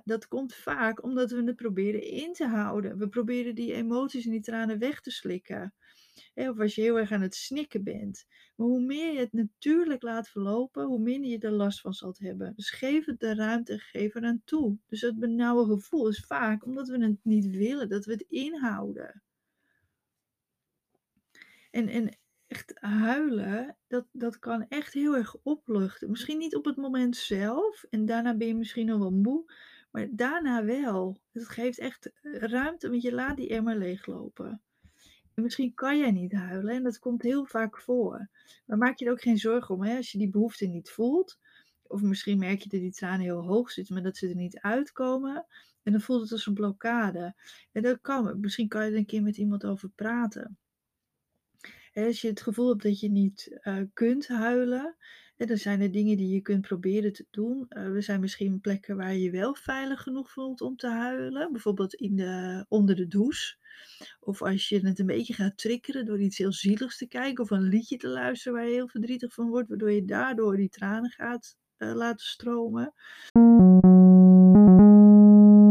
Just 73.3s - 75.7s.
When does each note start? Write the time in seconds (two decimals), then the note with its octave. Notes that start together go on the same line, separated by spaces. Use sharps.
73.36 A#3
73.59 F#3
73.84 F#3
74.55 G#3
74.67 F#3
74.79 G#3